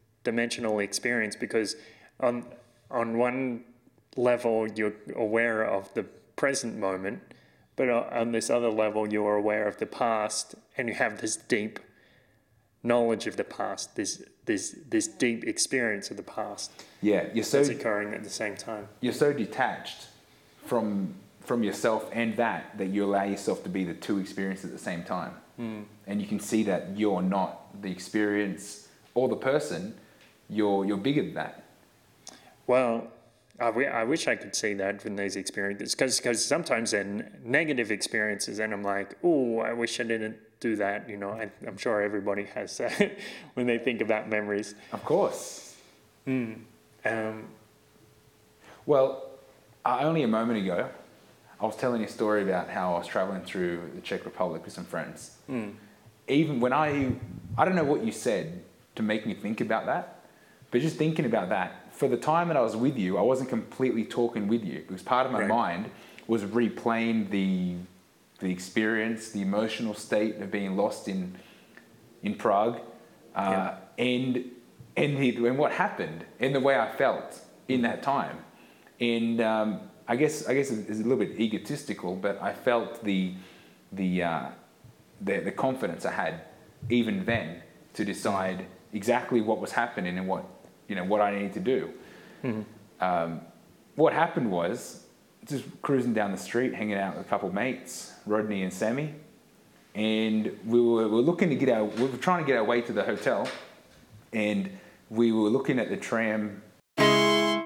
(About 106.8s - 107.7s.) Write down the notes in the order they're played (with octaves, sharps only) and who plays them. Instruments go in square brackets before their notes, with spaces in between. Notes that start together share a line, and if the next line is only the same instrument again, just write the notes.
[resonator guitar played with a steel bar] C#3 G#3 G#4 [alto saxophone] E4 [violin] C6 C#6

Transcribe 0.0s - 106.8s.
dimensional experience because on on one level you're aware of the present moment, but on on this other level you're aware of the past, and you have this deep knowledge of the past, this this this deep experience of the past Yeah, you're so that's occurring at the same time. you're so detached from from yourself and that that you allow yourself to be the two experiences at the same time, and you can see that you're not the experience or the person. You're you're bigger than that. Well, I, wish I could see that from these experiences because sometimes they're negative experiences, and I'm like, oh, I wish I didn't do that. You know, I, I'm sure everybody has that when they think about memories. Of course. Um, Well, uh, only a moment ago, I was telling you a story about how I was traveling through the Czech Republic with some friends. Even when I, I don't know what you said to make me think about that, but just thinking about that, for the time that I was with you, I wasn't completely talking with you because part of my Right. mind was replaying the, the experience, the emotional state of being lost in, in Prague, uh, and and, the, and what happened and the way I felt in that time. And um, I guess I guess it's a little bit egotistical, but I felt the the, uh, the the confidence I had even then to decide exactly what was happening and what you know what I needed to do. Um, what happened was just cruising down the street, hanging out with a couple of mates, Rodney and Sammy, and we were, we were looking to get our we were trying to get our way to the hotel, and we were looking at the tram